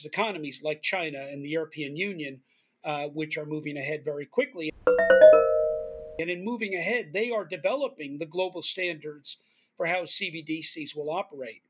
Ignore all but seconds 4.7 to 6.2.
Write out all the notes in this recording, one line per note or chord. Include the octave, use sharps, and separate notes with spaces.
B4
E5
C5
D#5
A#4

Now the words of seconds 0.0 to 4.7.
economies like China and the European Union, uh, which are moving ahead very quickly.